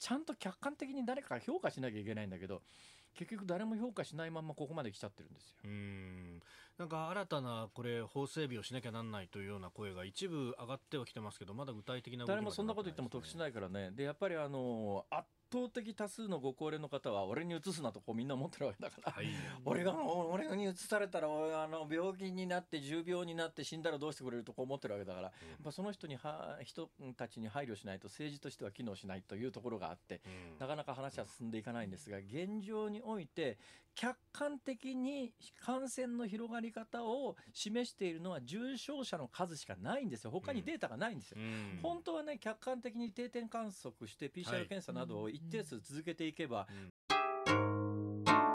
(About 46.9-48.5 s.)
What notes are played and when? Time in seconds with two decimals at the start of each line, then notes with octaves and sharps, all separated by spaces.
47.10 G4 G#4 E5
47.46 G#2 A#4 C#5
48.26 A3 D4 D#4 F4 F#4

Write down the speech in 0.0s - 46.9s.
ちゃんと客観的に誰かが評価しなきゃいけないんだけど結局誰も評価しないままここまで来ちゃってるんですよ。うん。なんか新たなこれ法整備をしなきゃなんないというような声が一部上がってはきてますけどまだ具体的な動きまで誰もそんなこと言っても得しいないからね。でやっぱりあの圧倒的多数のご高齢の方は俺に移すなとこうみんな思ってるわけだから、はい。俺が俺に移されたら俺あの病気になって重病になって死んだらどうしてくれるとこう思ってるわけだから、やっぱその人には人たちに配慮しないと政治としては機能しないというところがあって、うん。なかなか話は進んでいかないんですが現状において客観的に感染の広がり方を示しているのは重症者の数しかないんですよ。他にデータがないんですよ。うん。本当はね客観的に定点観測して PCR 検査などを一定数続けていけばうん。